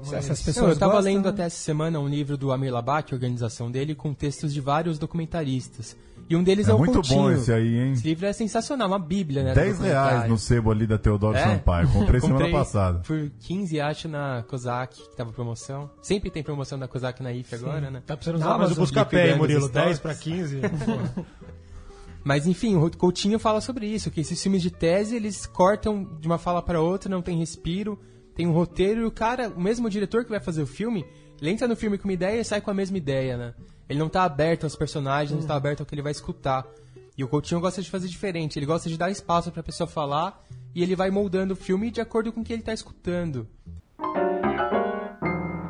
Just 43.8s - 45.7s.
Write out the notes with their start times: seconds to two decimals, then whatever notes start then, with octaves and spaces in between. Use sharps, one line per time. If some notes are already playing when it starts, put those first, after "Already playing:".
43.99 D#4 A5 C6
44.15 F#3 G3 D4 F4 F#4
44.43 C#2 G4
44.58 D5 F5 G#5 E6 F#6
44.70 G3 G#3 A#3 C#5 F5
45.22 E1 B1 F3 C7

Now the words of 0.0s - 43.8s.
mas- essas pessoas eu tava gostam, lendo né? até essa semana um livro do Amir Labak, a organização dele, com textos de vários documentaristas. E um deles É é, o muito Coutinho. bom esse aí, hein? Esse livro é sensacional, uma bíblia, né? do 10 reais no sebo ali da Teodoro É? Sampaio. Comprei semana Comprei passada. Por 15, acho, na Kozak, que tava promoção. Sempre tem promoção da Kozak na IF agora, né? Tá precisando Na usar mais o busca-pé, Murilo? os 10 estoques. para 15. Mas enfim, o Coutinho fala sobre isso, que esses filmes de tese, eles cortam de uma fala para outra, não tem respiro, tem um roteiro e o cara, o mesmo diretor que vai fazer o filme, ele entra no filme com uma ideia e sai com a mesma ideia, né? Ele não tá aberto aos personagens, não tá aberto ao que ele vai escutar. E o Coutinho gosta de fazer diferente, ele gosta de dar espaço pra pessoa falar e ele vai moldando o filme de acordo com o que ele tá escutando.